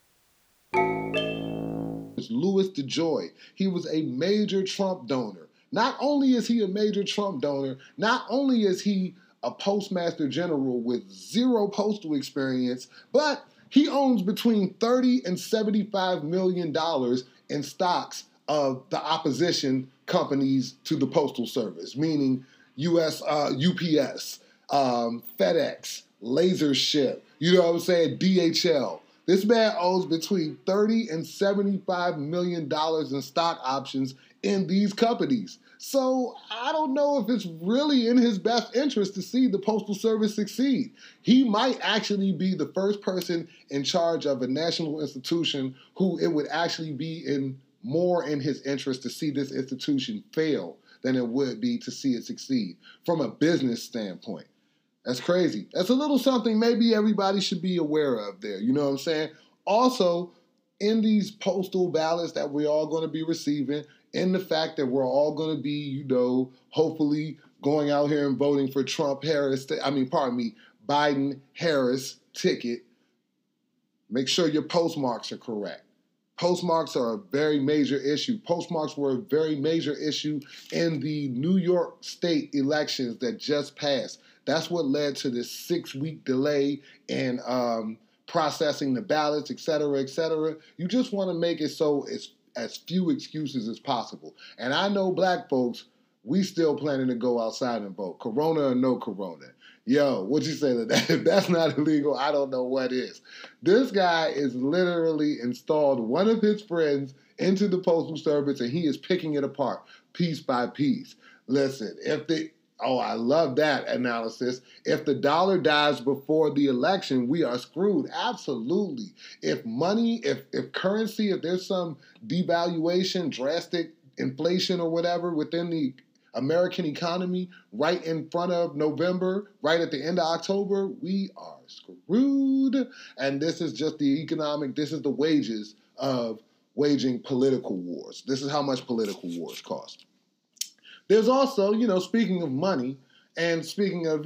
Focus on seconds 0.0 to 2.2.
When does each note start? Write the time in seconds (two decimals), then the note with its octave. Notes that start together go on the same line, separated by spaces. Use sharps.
0.74 A1 F#4 A#4 F5 A5 C#7
1.14 A4 D#5 G7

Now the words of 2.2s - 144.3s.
is Louis DeJoy. He was a major Trump donor. Not only is he a major Trump donor, not only is he a postmaster general with zero postal experience, but he owns between 30 and 75 million dollars in stocks of the opposition companies to the postal service, meaning US uh, UPS, um, FedEx, LaserShip, you know what I'm saying, DHL. This man owns between 30 and 75 million dollars in stock options in these companies. So I don't know if it's really in his best interest to see the Postal Service succeed. He might actually be the first person in charge of a national institution who it would actually be in more in his interest to see this institution fail than it would be to see it succeed from a business standpoint. That's crazy. That's a little something maybe everybody should be aware of there. You know what I'm saying? Also, in these postal ballots that we're all going to be receiving, in the fact that we're all going to be, you know, hopefully going out here and voting for Trump Harris, I mean, pardon me, Biden Harris ticket, make sure your postmarks are correct. Postmarks are a very major issue. Postmarks were a very major issue in the New York state elections that just passed. That's what led to this six week delay in um, processing the ballots, et cetera, et cetera. You just want to make it so it's as few excuses as possible. And I know black folks, we still planning to go outside and vote, corona or no corona. Yo, what you say to that? If that's not illegal, I don't know what is. This guy is literally installed one of his friends into the postal service and he is picking it apart piece by piece. Listen, if the Oh, I love that analysis. If the dollar dies before the election, we are screwed. Absolutely. If money, if if currency, if there's some devaluation, drastic inflation or whatever within the American economy right in front of November, right at the end of October, we are screwed. And this is just the economic, this is the wages of waging political wars. This is how much political wars cost. There's also, you know, speaking of money and speaking of,